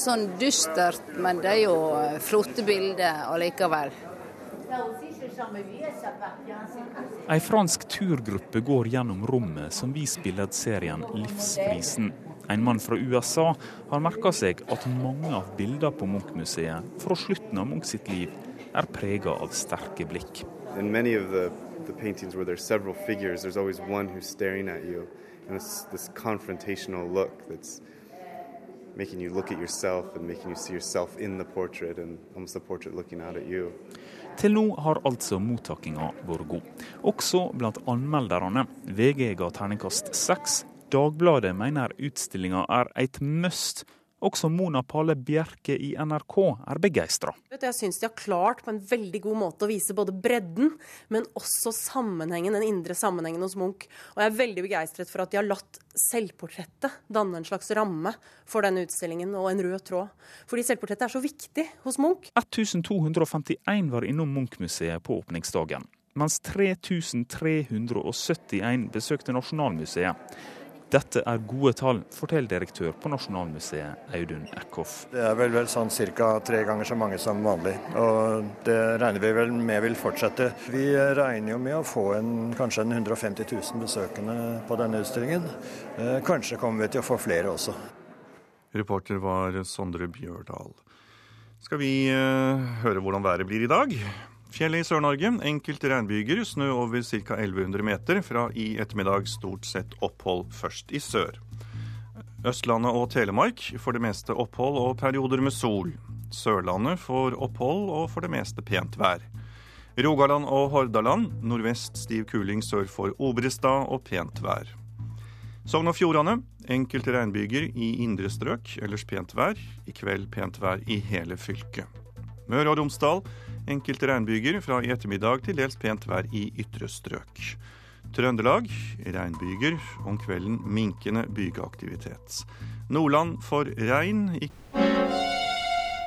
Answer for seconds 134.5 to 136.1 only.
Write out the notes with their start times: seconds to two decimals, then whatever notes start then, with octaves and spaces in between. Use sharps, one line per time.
134.74 G3 A3 C4 C#4 F#4
135.07 F5 F#5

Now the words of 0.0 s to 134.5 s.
sånn dystert, men det er jo eh, flotte bilder allikevel. Ei fransk turgruppe går gjennom rommet som viser billedserien Livsprisen. En mann fra USA har merka seg at mange av bildene på Munch-museet fra slutten av Munch sitt liv er prega av sterke blikk. In many of the, the paintings where there's several figures, there's always one who's staring at you. And this, this confrontational look that's making you look at yourself and making you see yourself in the portrait and almost the portrait looking out at you. Til nå har altså mottakinga vært god, også blant anmelderne. VG ga terningkast seks. Dagbladet mener utstillinga er et must også Mona Pale Bjerke i NRK er begeistra. Jeg syns de har klart på en veldig god måte å vise både bredden, men også sammenhengen, den indre sammenhengen hos Munch. Og jeg er veldig begeistret for at de har latt selvportrettet danne en slags ramme for denne utstillingen, og en rød tråd. Fordi selvportrettet er så viktig hos Munch. 1251 var innom Munch-museet på åpningsdagen, mens 3371 besøkte Nasjonalmuseet. Dette er gode tall, forteller direktør på Nasjonalmuseet Audun Eckhoff. Det er vel, vel sånn ca. tre ganger så mange som vanlig, og det regner vi vel med vil fortsette. Vi regner jo med å få en, kanskje en 150 000 besøkende på denne utstillingen. Eh, kanskje kommer vi til å få flere også. Reporter var Sondre Bjørdal. Skal vi uh, høre hvordan været blir i dag? Fjellet i Sør-Norge. Enkelte regnbyger. Snø over ca. 1100 meter. Fra i ettermiddag stort sett opphold først i sør. Østlandet og Telemark for det meste opphold og perioder med sol. Sørlandet får opphold og for det meste pent vær. Rogaland og Hordaland nordvest stiv kuling sør for Obrestad og pent vær. Sogn og Fjordane enkelte regnbyger i indre strøk, ellers pent vær. I kveld pent vær i hele fylket. Møre og Romsdal Enkelte regnbyger fra i ettermiddag til dels pent vær i ytre strøk. Trøndelag regnbyger, om kvelden minkende bygeaktivitet. Nordland får regn, i